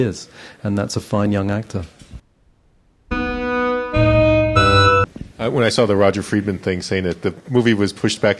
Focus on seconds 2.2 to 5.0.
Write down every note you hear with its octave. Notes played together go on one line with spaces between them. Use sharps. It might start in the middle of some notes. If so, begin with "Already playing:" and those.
B3 D#4
C2 A2 D#4
G2 B4 E6